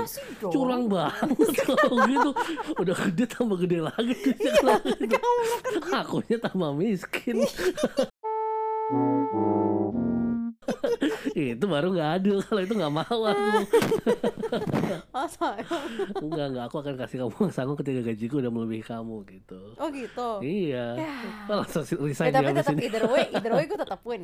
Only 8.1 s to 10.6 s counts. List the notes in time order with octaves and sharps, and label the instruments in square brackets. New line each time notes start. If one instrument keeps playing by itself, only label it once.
[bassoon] A4
[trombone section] B2 [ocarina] C#4
[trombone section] G#2 G3 [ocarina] E4
[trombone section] B1 F2 C3 [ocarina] A#3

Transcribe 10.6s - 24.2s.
Itu baru nggak adil kalau itu nggak mau aku oh sayang enggak enggak aku akan kasih kamu uang saku ketika gajiku udah melebihi kamu gitu oh gitu iya Ya. Wah, langsung Ya, resign tapi di tetap sini either way, either way gue tetap win